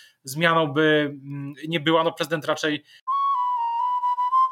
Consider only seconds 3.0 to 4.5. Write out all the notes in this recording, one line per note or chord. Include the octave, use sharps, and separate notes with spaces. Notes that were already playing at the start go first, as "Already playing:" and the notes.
C6
C#6
B5
A#5
B5
B5
B5
C6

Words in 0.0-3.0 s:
zmianą by mm, nie była. No prezydent raczej